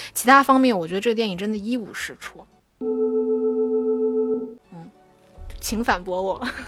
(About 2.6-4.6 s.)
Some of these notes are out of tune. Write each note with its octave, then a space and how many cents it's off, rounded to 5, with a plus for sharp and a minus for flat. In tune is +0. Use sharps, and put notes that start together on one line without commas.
B3 +40 A4 -15